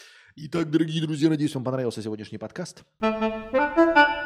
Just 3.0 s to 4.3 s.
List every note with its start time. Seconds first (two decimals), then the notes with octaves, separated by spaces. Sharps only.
3.02 A3
3.21 A3
3.54 C4
3.58 D4
3.77 E4
3.96 D4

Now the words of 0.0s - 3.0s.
Итак, дорогие друзья, надеюсь, вам понравился сегодняшний подкаст.